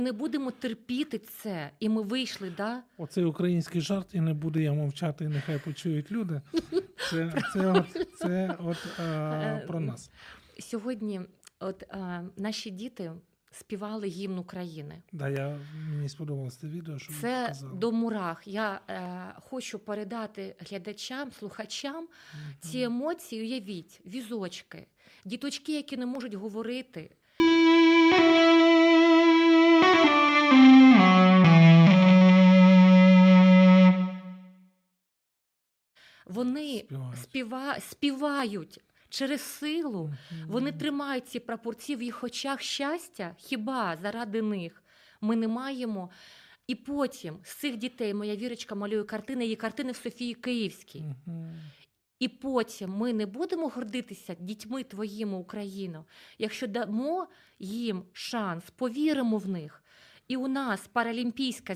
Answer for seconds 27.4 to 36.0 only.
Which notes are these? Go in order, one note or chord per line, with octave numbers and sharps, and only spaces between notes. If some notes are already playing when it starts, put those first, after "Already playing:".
Already playing: E4
F#4
E4
F#4
E4
D4
C4
F#3
E3
G3
F#3